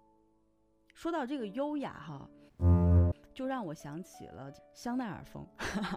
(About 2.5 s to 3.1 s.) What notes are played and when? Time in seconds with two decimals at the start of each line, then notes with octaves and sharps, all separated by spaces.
2.61 F2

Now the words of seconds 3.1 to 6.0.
就让我想起了香奈儿风，